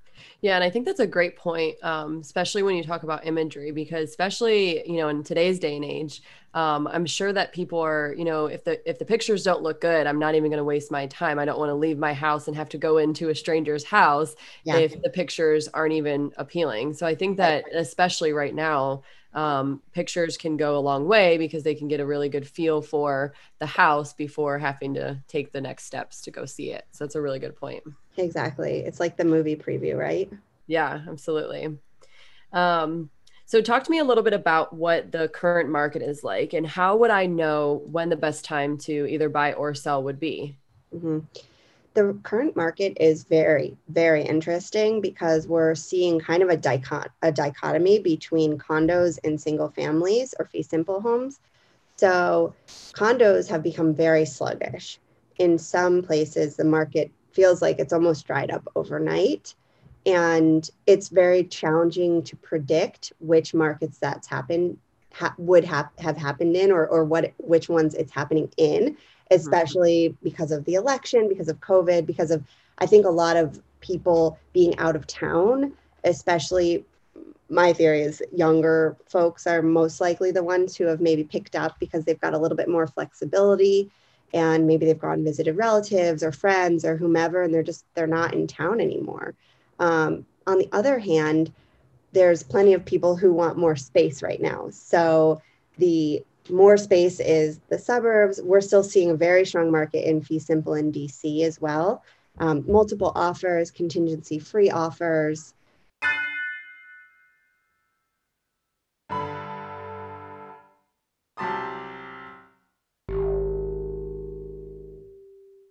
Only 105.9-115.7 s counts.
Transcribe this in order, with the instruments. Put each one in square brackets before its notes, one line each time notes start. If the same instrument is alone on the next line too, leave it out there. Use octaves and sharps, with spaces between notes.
[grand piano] F#6 A6 C7 D#7
[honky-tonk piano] G2 D3 B5
[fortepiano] C2 F#3 G4 A5 C6 D#6
[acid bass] G#1 [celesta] G4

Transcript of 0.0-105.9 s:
Yeah, and I think that's a great point, um, especially when you talk about imagery, because especially you know in today's day and age, um, I'm sure that people are you know if the if the pictures don't look good, I'm not even going to waste my time. I don't want to leave my house and have to go into a stranger's house yeah. if the pictures aren't even appealing. So I think that especially right now, um, pictures can go a long way because they can get a really good feel for the house before having to take the next steps to go see it. So that's a really good point. Exactly. It's like the movie preview, right? Yeah, absolutely. Um, so talk to me a little bit about what the current market is like and how would I know when the best time to either buy or sell would be? Mm-hmm the current market is very, very interesting because we're seeing kind of a, dichot- a dichotomy between condos and single families or fee simple homes. So condos have become very sluggish. In some places, the market feels like it's almost dried up overnight. And it's very challenging to predict which markets that's happened ha- would have have happened in or, or what which ones it's happening in Mm-hmm. especially because of the election, because of COVID, because of, I think, a lot of people being out of town, especially my theory is younger folks are most likely the ones who have maybe picked up because they've got a little bit more flexibility and maybe they've gone visited relatives or friends or whomever and they're just they're not in town anymore um, on the other hand there's plenty of people who want more space right now so the more space is the suburbs. We're still seeing a very strong market in fee simple in DC as well. Um, multiple offers, contingency free offers,